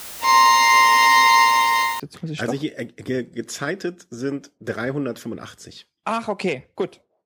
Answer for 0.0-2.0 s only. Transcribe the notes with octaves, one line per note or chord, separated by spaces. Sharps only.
A#5 C6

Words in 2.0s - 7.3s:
Jetzt muss ich Also hier äh, ge gezeitet sind 385. Ach, okay, gut.